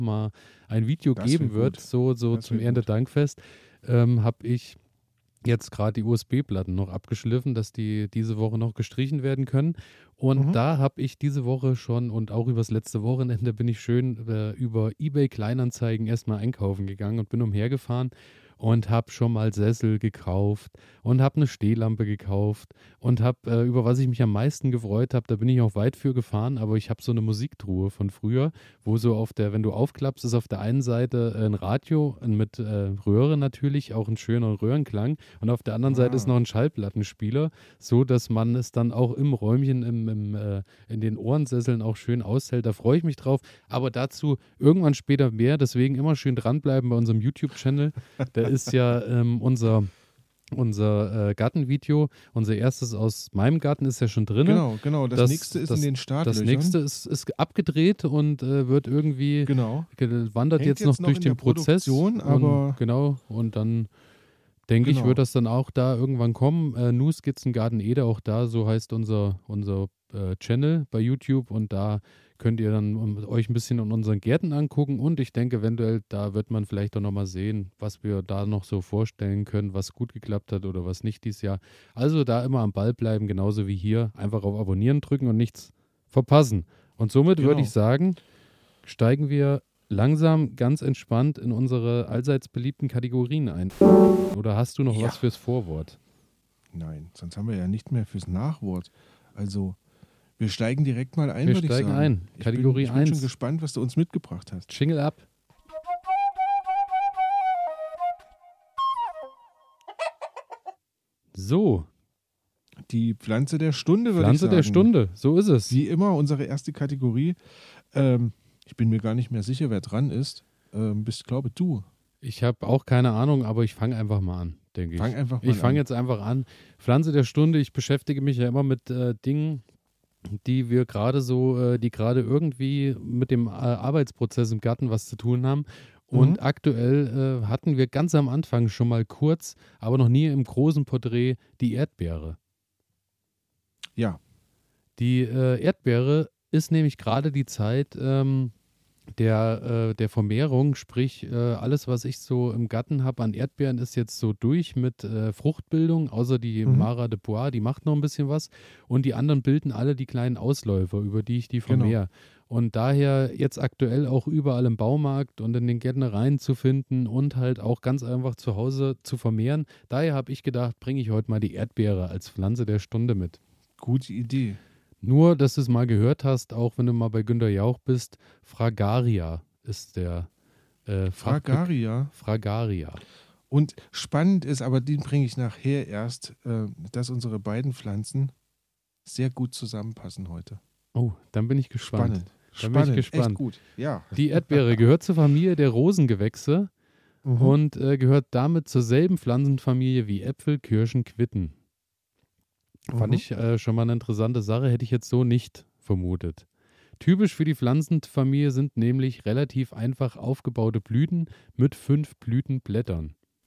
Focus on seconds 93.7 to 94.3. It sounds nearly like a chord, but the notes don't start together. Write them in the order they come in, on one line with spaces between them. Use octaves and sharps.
G3 A3 F#3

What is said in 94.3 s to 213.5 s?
Oder hast du noch ja. was fürs Vorwort? Nein, sonst haben wir ja nicht mehr fürs Nachwort. Also wir steigen direkt mal ein, Wir steigen ein. Kategorie ich bin, 1. Ich bin schon gespannt, was du uns mitgebracht hast. Jingle ab. So. Die Pflanze der Stunde, würde ich sagen. Pflanze der Stunde, so ist es. Wie immer, unsere erste Kategorie. Ähm, ich bin mir gar nicht mehr sicher, wer dran ist. Ähm, bist, glaube du. Ich habe auch keine Ahnung, aber ich fange einfach mal an, denke ich. Fang einfach mal ich fange jetzt einfach an. Pflanze der Stunde, ich beschäftige mich ja immer mit äh, Dingen, die wir gerade so, äh, die gerade irgendwie mit dem äh, Arbeitsprozess im Garten was zu tun haben. Und mhm. aktuell äh, hatten wir ganz am Anfang schon mal kurz, aber noch nie im großen Porträt, die Erdbeere. Ja. Die äh, Erdbeere ist nämlich gerade die Zeit, ähm, der, äh, der Vermehrung, sprich äh, alles, was ich so im Garten habe an Erdbeeren, ist jetzt so durch mit äh, Fruchtbildung, außer die mhm. Mara de Bois, die macht noch ein bisschen was. Und die anderen bilden alle die kleinen Ausläufer, über die ich die vermehre. Genau. Und daher jetzt aktuell auch überall im Baumarkt und in den Gärtnereien zu finden und halt auch ganz einfach zu Hause zu vermehren. Daher habe ich gedacht, bringe ich heute mal die Erdbeere als Pflanze der Stunde mit. Gute Idee. Nur, dass du es mal gehört hast, auch wenn du mal bei Günter Jauch bist, Fragaria ist der. Äh, Fragaria? Fragaria. Und spannend ist, aber den bringe ich nachher erst, äh, dass unsere beiden Pflanzen sehr gut zusammenpassen heute. Oh, dann bin ich gespannt. Spannend. Dann Spannend. bin ich gespannt. Echt gut. Ja. Die Erdbeere gehört zur Familie der Rosengewächse mhm. und äh, gehört damit zur selben Pflanzenfamilie wie Äpfel, Kirschen, Quitten. Fand mhm. ich äh, schon mal eine interessante Sache, hätte ich jetzt so nicht vermutet. Typisch für die Pflanzenfamilie sind nämlich relativ einfach aufgebaute Blüten mit fünf Blütenblättern.